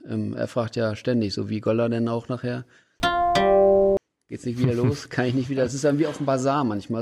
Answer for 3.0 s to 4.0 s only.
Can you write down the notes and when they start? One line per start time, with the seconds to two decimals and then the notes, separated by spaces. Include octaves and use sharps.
3.03 F4
3.35 G3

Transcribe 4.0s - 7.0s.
Geht's nicht wieder los? Kann ich nicht wieder? Das ist dann wie auf dem Bazar manchmal.